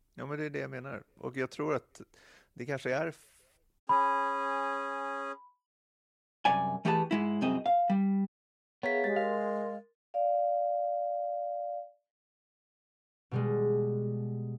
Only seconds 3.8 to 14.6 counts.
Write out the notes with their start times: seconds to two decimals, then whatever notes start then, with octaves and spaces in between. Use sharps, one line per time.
3.89 C#4 G#4 B5
6.45 C2 F#2 D5 G#5
6.85 E3 A3 G4 G#4 B4 A5
7.11 G#2 G#3 E4
7.41 C2 F#2 C4 G#4 D#5
7.66 F5
7.90 G3
8.83 B3 G#4 A#4 C#5 E5 F5 B6
9.04 G#3 G4 A6
9.16 A#4 F5 C6
10.14 D5 F5
13.31 B2 G3 G#3